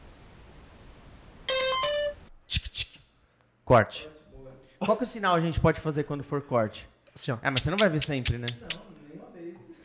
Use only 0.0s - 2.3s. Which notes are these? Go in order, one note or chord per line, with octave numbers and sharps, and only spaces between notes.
C5
C5
C6
D5